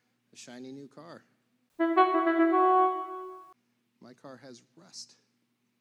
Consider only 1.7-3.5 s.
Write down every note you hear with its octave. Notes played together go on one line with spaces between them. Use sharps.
E4
F#4
E4
E4
E4
F#4